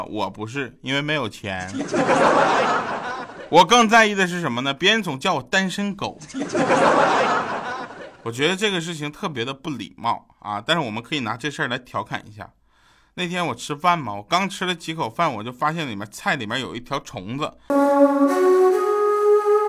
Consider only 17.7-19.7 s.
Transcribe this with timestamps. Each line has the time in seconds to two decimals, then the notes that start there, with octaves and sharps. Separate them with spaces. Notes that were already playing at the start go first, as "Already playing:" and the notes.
Already playing: C#4
18.27 F#4
18.71 G#4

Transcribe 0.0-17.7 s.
我不是，因为没有钱。我更在意的是什么呢？别人总叫我单身狗，我觉得这个事情特别的不礼貌啊。但是我们可以拿这事儿来调侃一下。那天我吃饭嘛，我刚吃了几口饭，我就发现里面菜里面有一条虫子，